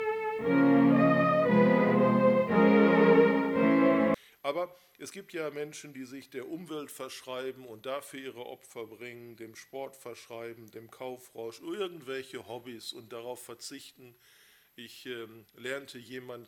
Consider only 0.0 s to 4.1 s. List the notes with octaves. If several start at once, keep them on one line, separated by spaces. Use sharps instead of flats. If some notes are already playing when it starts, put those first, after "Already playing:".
Already playing: A4
C#3 F3 A#3 C#4 A#4
D#5
C3 F3 G#3 B3 B4
C5
F3 G#3 C#4 A#4
E3 A3 C#4 C5